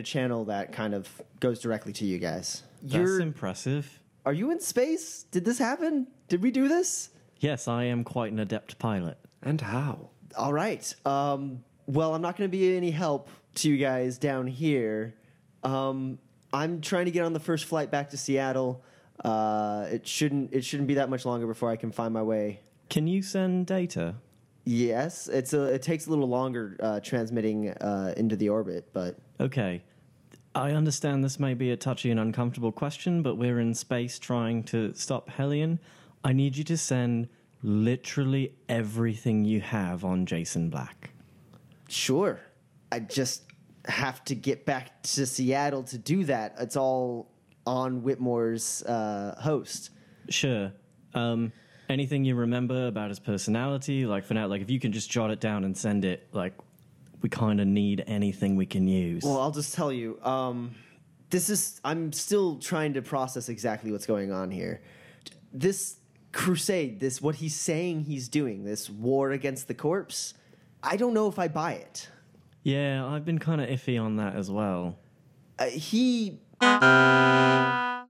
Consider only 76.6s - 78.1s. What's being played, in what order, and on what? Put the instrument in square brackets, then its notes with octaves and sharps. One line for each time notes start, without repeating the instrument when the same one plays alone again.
[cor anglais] G#3 [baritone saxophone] B3
[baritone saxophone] C3 [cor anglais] B3 [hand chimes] F6 G6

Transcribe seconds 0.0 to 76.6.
a channel that kind of goes directly to you guys. That's You're impressive. are you in space? Did this happen? Did we do this? Yes, I am quite an adept pilot. And how? All right. Um, well, I'm not going to be any help to you guys down here. Um, I'm trying to get on the first flight back to Seattle. Uh, it shouldn't it shouldn't be that much longer before I can find my way. Can you send data? Yes, it's a it takes a little longer uh, transmitting uh, into the orbit, but Okay. I understand this may be a touchy and uncomfortable question, but we're in space trying to stop Hellion. I need you to send literally everything you have on Jason Black. sure. I just have to get back to Seattle to do that. It's all on Whitmore's uh, host. Sure. Um, anything you remember about his personality, like for now, like if you can just jot it down and send it, like we kind of need anything we can use. Well, I'll just tell you. Um, this is. I'm still trying to process exactly what's going on here. This crusade, this what he's saying he's doing, this war against the corpse. I don't know if I buy it. yeah, I've been kind of iffy on that as well. Uh, he